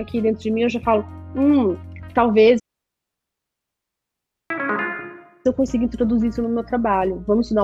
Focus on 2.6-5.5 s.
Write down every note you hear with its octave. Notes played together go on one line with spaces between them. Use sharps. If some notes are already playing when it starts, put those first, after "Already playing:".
E4
C#4
G#3
F4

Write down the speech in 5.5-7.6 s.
eu consiga introduzir isso no meu trabalho. Vamos estudar